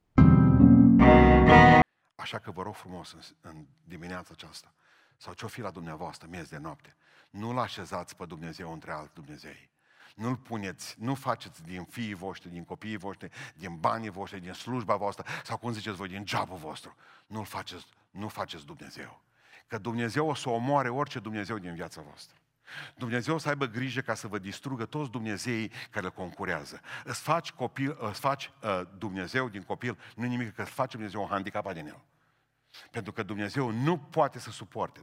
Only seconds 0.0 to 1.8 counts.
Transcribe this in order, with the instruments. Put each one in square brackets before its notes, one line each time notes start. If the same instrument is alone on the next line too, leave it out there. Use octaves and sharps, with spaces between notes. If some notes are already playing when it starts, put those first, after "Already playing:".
[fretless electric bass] E2 D3 E3 [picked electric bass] B2 G3 C4
[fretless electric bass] F#3 A#3 C#4
[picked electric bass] C2 [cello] B2 D#3
[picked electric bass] D#1 E2 [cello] D#3 B3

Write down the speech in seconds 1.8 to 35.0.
Așa că vă rog frumos în, în dimineața aceasta sau ce-o fi la dumneavoastră, miez de noapte, nu-L așezați pe Dumnezeu între alți Dumnezei. Nu-L puneți, nu faceți din fiii voștri, din copiii voștri, din banii voștri, din slujba voastră, sau cum ziceți voi, din jobul vostru. Nu-L faceți, nu faceți Dumnezeu. Că Dumnezeu o să omoare orice Dumnezeu din viața voastră. Dumnezeu să aibă grijă ca să vă distrugă toți Dumnezeii care îl concurează. Îți faci, copil, îți faci uh, Dumnezeu din copil, nu nimic, că îți face Dumnezeu un handicapat din el. Pentru că Dumnezeu nu poate să suporte.